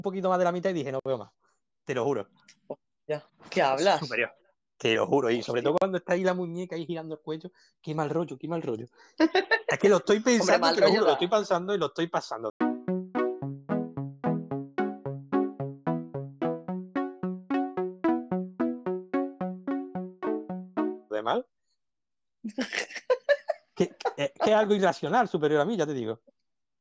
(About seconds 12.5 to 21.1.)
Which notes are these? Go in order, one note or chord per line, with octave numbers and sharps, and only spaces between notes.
B3 D#4 F#4
F#3
B3 D#4 F#4
C#3
E3 G#3 B3
C#3
E3 G#3 B3
C#3
G#3 C#4 F#4
C#3
G#3 C#4 F#4
C#3
E3 B3 E4
C#3
E3 B3 E4
F#3
C#4 F#4
F#3
C#4 F#4
F#3
B3 E4
F#3
B3 E4
F#3
C#4 F#4
F#3
C#4 F#4
F#3
A3 D#4 F#4
F#3
A3 D#4 F#4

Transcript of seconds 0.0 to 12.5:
poquito más de la mitad y dije, no veo más. Te lo juro. Ya, ¿Qué hablas? Superior. Te lo juro. Y sobre todo cuando está ahí la muñeca ahí girando el cuello. Qué mal rollo, qué mal rollo. Es que lo estoy pensando, te lo juro, lo estoy pensando y lo estoy pasando